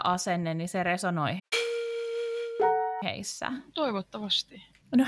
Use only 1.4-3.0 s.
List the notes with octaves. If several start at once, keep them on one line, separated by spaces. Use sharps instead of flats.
A#4
A4 F#5 A#5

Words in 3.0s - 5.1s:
heissä. Toivottavasti. No